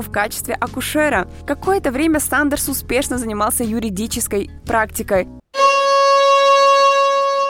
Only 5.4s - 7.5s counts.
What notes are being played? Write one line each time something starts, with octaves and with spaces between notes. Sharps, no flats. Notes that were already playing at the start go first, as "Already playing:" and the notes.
C#5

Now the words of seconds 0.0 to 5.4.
в качестве акушера. Какое-то время Сандерс успешно занимался юридической практикой,